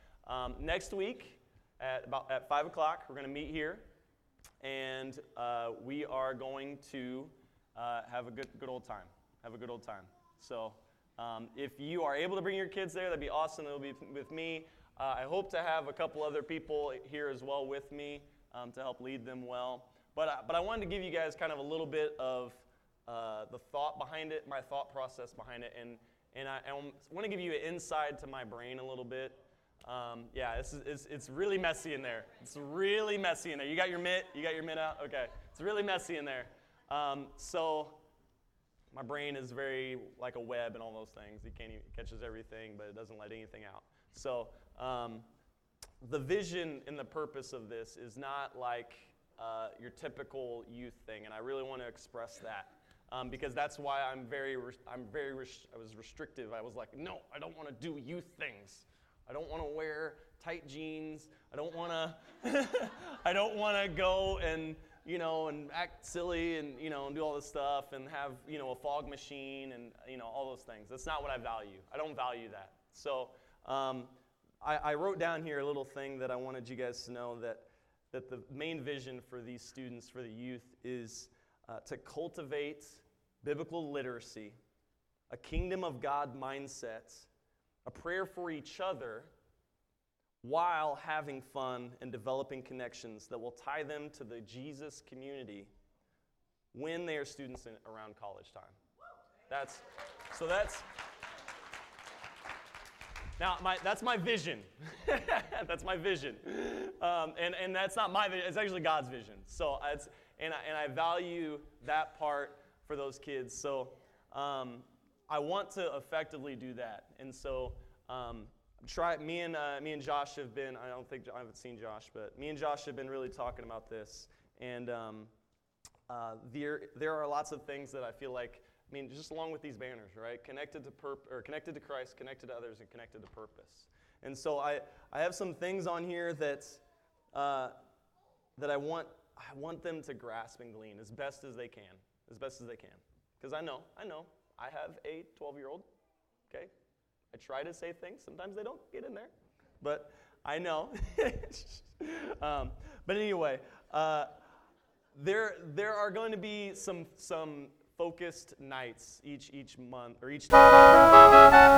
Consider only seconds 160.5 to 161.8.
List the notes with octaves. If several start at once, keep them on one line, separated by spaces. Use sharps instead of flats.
C#4 B4 D#5
C#4
E4
G#4 C#5 E5
C#4 E5 G#5
C#4 F#5 A5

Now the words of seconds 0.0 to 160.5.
um, next week at about at five o'clock, we're going to meet here, and uh, we are going to uh, have a good good old time. Have a good old time. So um, if you are able to bring your kids there, that'd be awesome. They'll be with me. Uh, I hope to have a couple other people here as well with me um, to help lead them well. But, uh, but I wanted to give you guys kind of a little bit of uh, the thought behind it, my thought process behind it, and, and I, I want to give you an insight to my brain a little bit. Um, yeah, this is, it's, it's really messy in there. It's really messy in there. You got your mitt? You got your mitt out? Okay. It's really messy in there. Um, so my brain is very like a web and all those things. It can't even, it catches everything, but it doesn't let anything out. So um, the vision and the purpose of this is not like uh, your typical youth thing, and I really want to express that um, because that's why I'm very, I'm very, I was restrictive. I was like, no, I don't want to do youth things. I don't want to wear tight jeans. I don't want to, I don't want to go and, you know, and act silly and, you know, and do all this stuff and have, you know, a fog machine and, you know, all those things. That's not what I value. I don't value that. So um, I, I wrote down here a little thing that I wanted you guys to know that, that the main vision for these students, for the youth, is uh, to cultivate biblical literacy, a kingdom of God mindset, a prayer for each other, while having fun and developing connections that will tie them to the Jesus community when they are students in, around college time. That's so that's now my, that's my vision. that's my vision, um, and and that's not my vision. It's actually God's vision. So it's and I, and I value that part for those kids. So um, I want to effectively do that. And so um, try me and uh, me and Josh have been. I don't think I haven't seen Josh, but me and Josh have been really talking about this. And um, uh, there there are lots of things that I feel like. I mean, just along with these banners, right? Connected to perp- or connected to Christ, connected to others, and connected to purpose. And so I, I have some things on here that uh, that I want I want them to grasp and glean as best as they can, as best as they can. Because I know, I know, I have a 12 year old, okay? I try to say things, sometimes they don't get in there, but I know. um, but anyway, uh, there, there are going to be some, some focused nights each, each month, or each